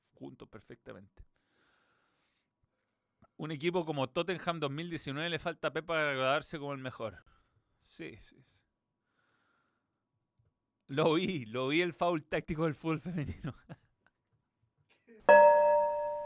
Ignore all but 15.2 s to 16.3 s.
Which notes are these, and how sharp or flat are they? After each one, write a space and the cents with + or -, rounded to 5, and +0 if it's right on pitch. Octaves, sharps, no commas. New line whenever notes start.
D5 +10 F5 +0 A#5 +0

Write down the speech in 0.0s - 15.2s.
juntos perfectamente. Un equipo como Tottenham 2019 le falta a Pep para graduarse como el mejor. Sí, sí, sí. Lo vi, lo vi el foul táctico del fútbol femenino.